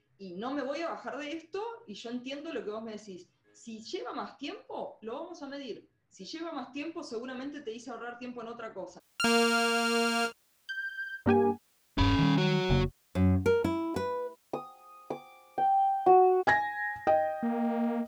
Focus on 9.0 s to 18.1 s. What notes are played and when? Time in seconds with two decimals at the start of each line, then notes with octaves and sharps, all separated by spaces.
9.20 A#3 F6
10.69 G6
11.26 G2 A#3 G4 G#5
11.98 E1 G2 C#4 B5
12.18 D#3 G3
12.38 F#4 C#5
12.70 F1 C#3 A#3
13.15 F#2
13.46 A#4
13.64 E4
13.96 B4
14.53 D#6
15.10 D6
15.58 G5
16.06 F#4
16.47 G#5 G#6 A#6
17.07 D#5 G5
17.43 A#3